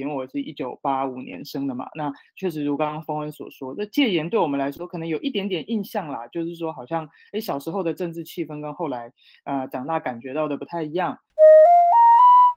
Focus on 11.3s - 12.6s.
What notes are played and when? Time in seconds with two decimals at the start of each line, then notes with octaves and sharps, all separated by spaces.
11.39 D#5
11.65 F5
11.92 A#5
12.19 B5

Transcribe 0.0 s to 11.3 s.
因为我是一九八五年生的嘛，那确实如刚刚峰恩所说，那戒严对我们来说可能有一点点印象啦，就是说好像哎小时候的政治气氛跟后来呃长大感觉到的不太一样。